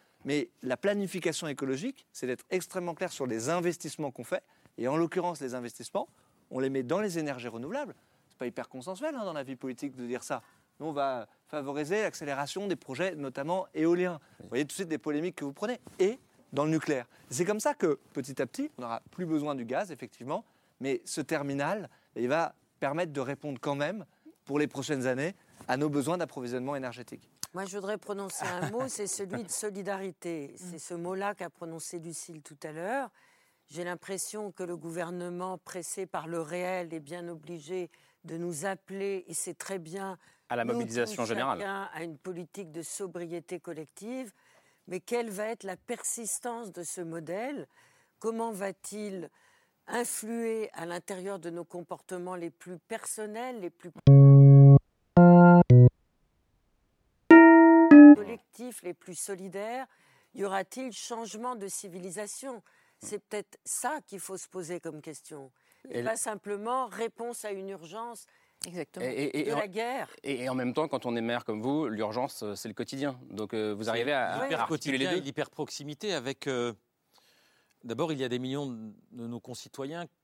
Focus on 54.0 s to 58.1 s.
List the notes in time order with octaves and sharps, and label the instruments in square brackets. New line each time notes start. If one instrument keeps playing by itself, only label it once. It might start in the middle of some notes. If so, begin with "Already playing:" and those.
[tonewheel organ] C#3
F3
B2
[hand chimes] E4
D4